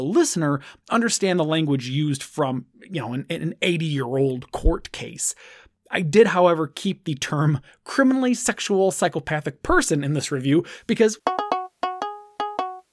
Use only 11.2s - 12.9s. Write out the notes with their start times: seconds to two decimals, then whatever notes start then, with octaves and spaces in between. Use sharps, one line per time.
11.27 F#4
11.39 G#4
11.52 F#4
11.83 F#4
12.02 G#4
12.40 G#4
12.59 F#4